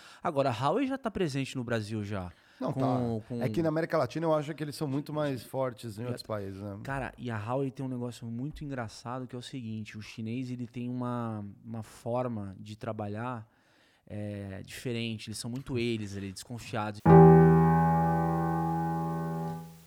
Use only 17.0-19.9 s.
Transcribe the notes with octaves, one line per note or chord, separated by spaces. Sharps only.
E2 G4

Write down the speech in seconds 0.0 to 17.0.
Agora, a Huawei já está presente no Brasil já. Não, com, tá. Com... É que na América Latina eu acho que eles são muito mais fortes em outros países, né? Cara, e a Huawei tem um negócio muito engraçado que é o seguinte: o chinês ele tem uma, uma forma de trabalhar é, diferente, eles são muito eles, ali, desconfiados.